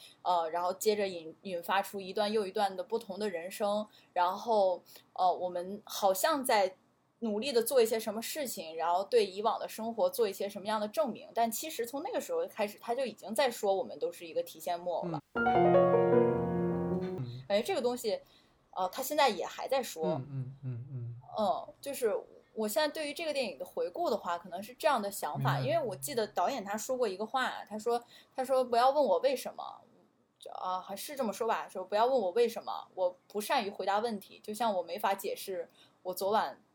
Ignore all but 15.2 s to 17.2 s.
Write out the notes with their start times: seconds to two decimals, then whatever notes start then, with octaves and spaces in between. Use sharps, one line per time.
15.35 A#3 F6
15.46 F#5
15.55 F3 F5
15.65 D#5
15.74 F3 C#5
15.93 F3 A#4
16.12 A#3 B4
16.33 F2
16.51 F3
16.71 F2
16.90 F#3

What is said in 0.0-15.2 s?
呃，然后接着引引发出一段又一段的不同的人生，然后呃，我们好像在努力的做一些什么事情，然后对以往的生活做一些什么样的证明，但其实从那个时候开始，他就已经在说我们都是一个提线木偶了。